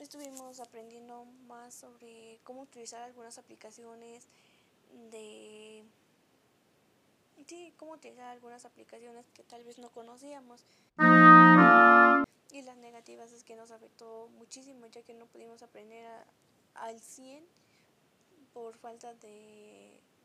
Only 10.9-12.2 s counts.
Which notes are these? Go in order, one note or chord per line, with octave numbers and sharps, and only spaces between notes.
F3 A#3 D#4
A#3 C#4 F4 A4 D5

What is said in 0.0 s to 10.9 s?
Estuvimos aprendiendo más sobre cómo utilizar algunas aplicaciones de... Sí, cómo utilizar algunas aplicaciones que tal vez no conocíamos.